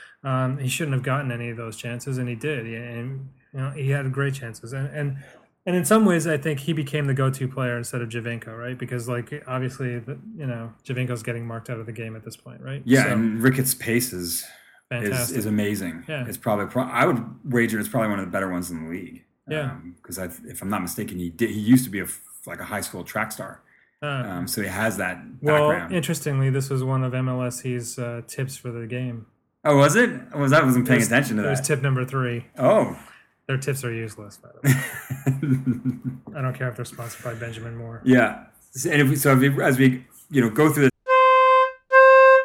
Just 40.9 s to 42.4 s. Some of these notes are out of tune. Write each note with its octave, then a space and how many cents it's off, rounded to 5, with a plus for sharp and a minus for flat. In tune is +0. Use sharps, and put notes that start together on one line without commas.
C5 -10
C5 +20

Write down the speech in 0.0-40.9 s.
Um, he shouldn't have gotten any of those chances, and he did. He- And you know, he had great chances. And and and in some ways, I think he became the go-to player instead of Giovinco, right? Because like obviously, the, you know, Giovinco's getting marked out of the game at this point, right? Yeah, So, and Ricketts' pace is is, is amazing. Yeah. It's probably pro- I would wager it's probably one of the better ones in the league. Yeah. because if I'm not mistaken, he did he used to be a like a high school track star. Um, so he has that well, background. interestingly, this was one of MLS's uh, tips for the game. oh, was it? Was I wasn't paying attention to It was that? tip number three. oh, Their tips are useless, by the way. I don't care if they're sponsored by Benjamin Moore. Yeah, So- and if we, so if we, as we you know go through the